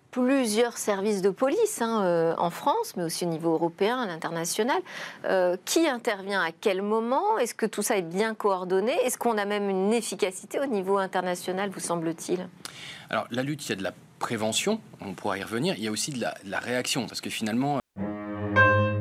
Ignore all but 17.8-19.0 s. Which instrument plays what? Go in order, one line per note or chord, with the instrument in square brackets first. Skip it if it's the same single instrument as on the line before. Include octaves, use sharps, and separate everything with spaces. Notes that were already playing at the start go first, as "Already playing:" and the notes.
[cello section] G#2
[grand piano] C5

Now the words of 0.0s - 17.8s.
plusieurs services de police hein, euh, en France, mais aussi au niveau européen, à l'international. Euh, qui intervient à quel moment Est-ce que tout ça est bien coordonné Est-ce qu'on a même une efficacité au niveau international, vous semble-t-il? Alors, la lutte, il y a de la prévention, on pourra y revenir, il y a aussi de la, réaction, parce que finalement,